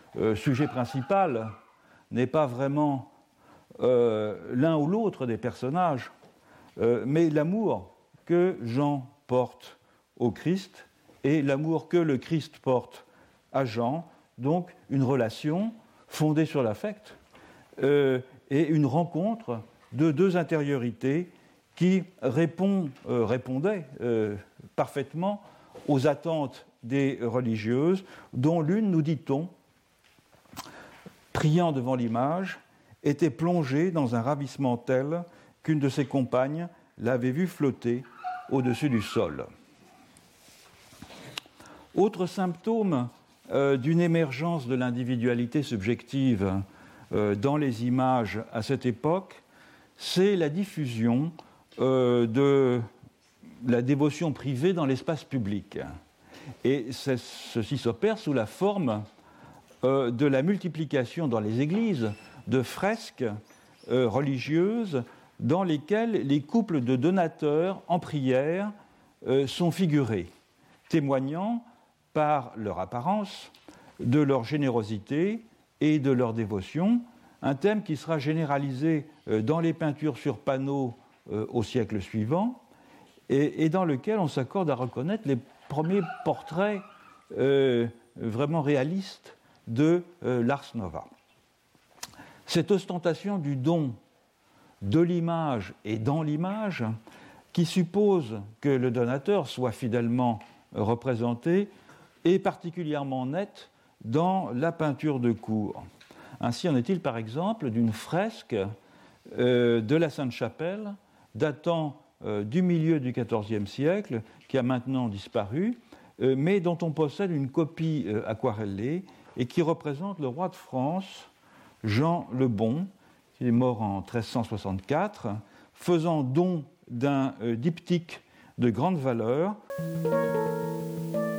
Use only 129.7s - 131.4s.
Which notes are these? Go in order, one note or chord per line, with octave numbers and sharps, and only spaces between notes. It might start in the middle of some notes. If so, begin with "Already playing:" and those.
Already playing: C#5
E3
E3
A#4
A#3 C#5
A#4
E3
A4
E3 A#4
E3
E3
E3
A3 D5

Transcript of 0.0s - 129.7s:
sujet principal n'est pas vraiment l'un ou l'autre des personnages, mais l'amour que Jean porte au Christ et l'amour que le Christ porte à Jean, donc une relation fondée sur l'affect euh, et une rencontre de deux intériorités qui euh, répondaient euh, parfaitement aux attentes des religieuses, dont l'une, nous dit-on, priant devant l'image, était plongée dans un ravissement tel qu'une de ses compagnes l'avait vue flotter au-dessus du sol. Autre symptôme euh, d'une émergence de l'individualité subjective euh, dans les images à cette époque, c'est la diffusion euh, de la dévotion privée dans l'espace public. Et ceci s'opère sous la forme de la multiplication dans les églises de fresques religieuses dans lesquelles les couples de donateurs en prière sont figurés, témoignant par leur apparence, de leur générosité et de leur dévotion, un thème qui sera généralisé euh, dans les peintures sur panneaux euh, au siècle suivant, et, dans lequel on s'accorde à reconnaître les premiers portraits euh, vraiment réalistes de l'Ars Nova. Cette ostentation du don de l'image et dans l'image, qui suppose que le donateur soit fidèlement représenté, est particulièrement nette dans la peinture de cour. Ainsi en est-il par exemple d'une fresque euh, de la Sainte-Chapelle datant euh, du milieu du XIVe siècle, qui a maintenant disparu, euh, mais dont on possède une copie aquarellée et qui représente le roi de France, Jean le Bon, qui est mort en 1364, faisant don d'un diptyque de grande valeur